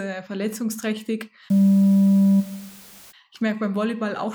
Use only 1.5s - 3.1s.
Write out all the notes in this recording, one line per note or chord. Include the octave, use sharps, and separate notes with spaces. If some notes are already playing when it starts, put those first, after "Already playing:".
Already playing: G3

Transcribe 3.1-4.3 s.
Ich merke beim Volleyball auch